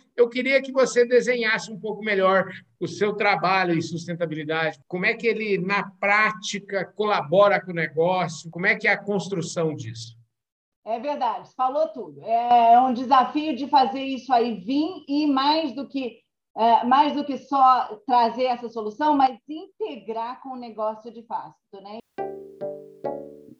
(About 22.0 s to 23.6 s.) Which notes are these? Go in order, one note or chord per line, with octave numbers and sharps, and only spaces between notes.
D2 G4
D3 G3
D2 C#4